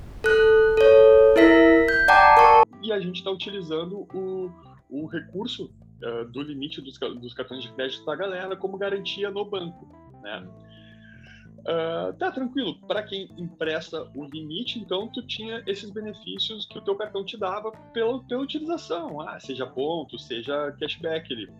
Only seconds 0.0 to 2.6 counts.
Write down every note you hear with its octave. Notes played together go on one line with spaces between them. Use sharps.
A4 F#6
A4 C#5
E4 A#4 E5 B6
G6
D5 F#5 G5 A5 A#5 D6
A#4 A5 C#6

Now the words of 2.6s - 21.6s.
E a gente está utilizando o, o recurso uh, do limite dos, dos, cartões de crédito da galera como garantia no banco, né? Uh, tá tranquilo, para quem empresta o limite, então tu tinha esses benefícios que o teu cartão te dava pela, pela utilização, ah, seja ponto, seja cashback ali.